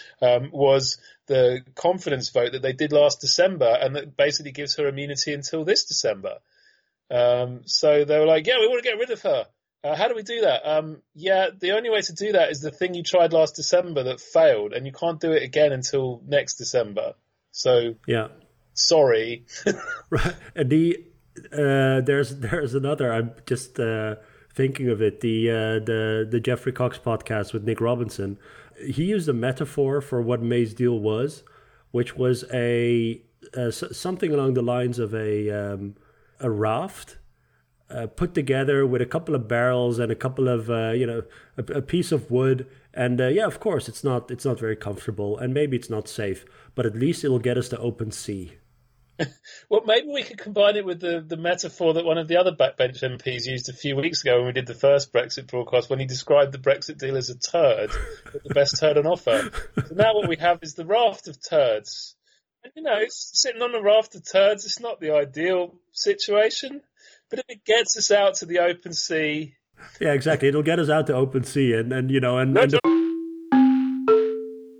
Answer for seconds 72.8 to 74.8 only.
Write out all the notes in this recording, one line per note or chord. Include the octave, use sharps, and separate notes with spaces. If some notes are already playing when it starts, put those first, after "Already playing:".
E4
C4
A4